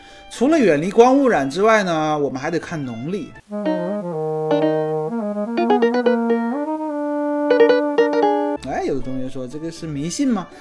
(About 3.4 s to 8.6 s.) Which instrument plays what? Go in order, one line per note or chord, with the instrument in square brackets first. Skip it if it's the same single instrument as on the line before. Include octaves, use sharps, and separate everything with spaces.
[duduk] G#3
[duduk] F#3 [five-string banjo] D#4
[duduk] F3
G#3
F3
D#3
[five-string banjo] D4
D#4
[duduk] A#3
G#3
G#3
A#3
[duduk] A#3 [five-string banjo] F4
[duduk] B3 [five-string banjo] G#4
[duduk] A#3 [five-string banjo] A#4
[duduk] B3 [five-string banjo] B4
[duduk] A#3 [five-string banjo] B4
[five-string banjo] A#4
[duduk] D4
D#4
D#4
D4
[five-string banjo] B4
A#4
B4
[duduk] D4 [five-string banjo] A#4
[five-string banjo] A#4
G#4